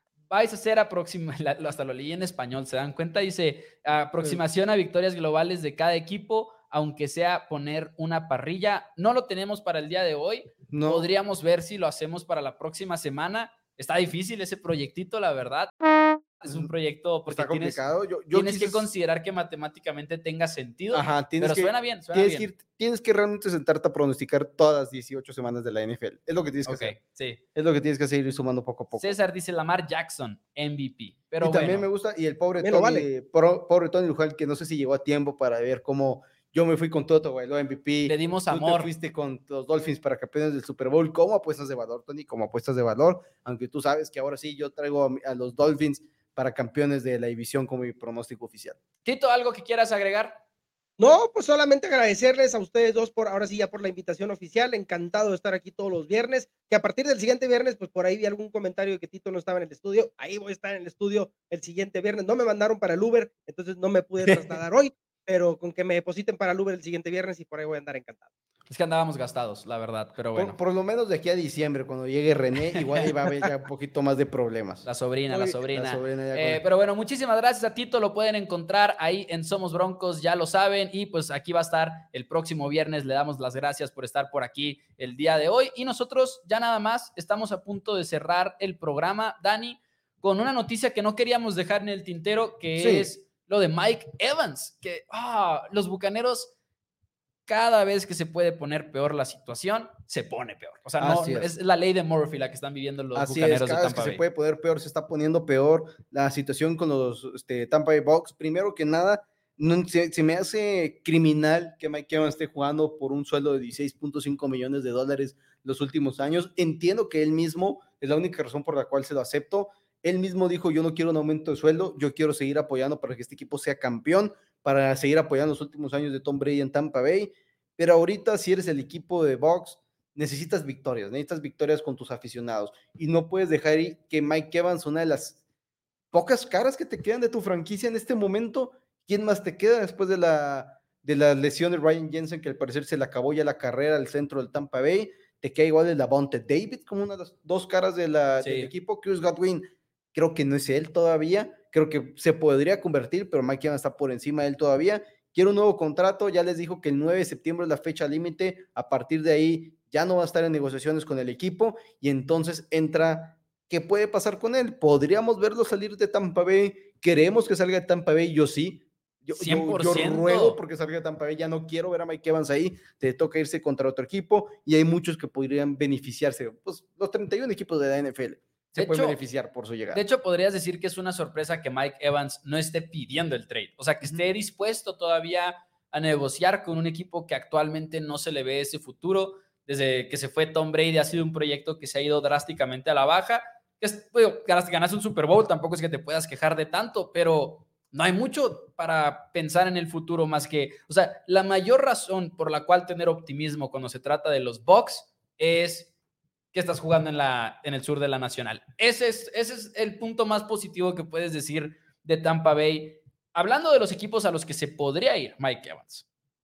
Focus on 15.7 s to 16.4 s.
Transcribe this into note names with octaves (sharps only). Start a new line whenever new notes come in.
D#4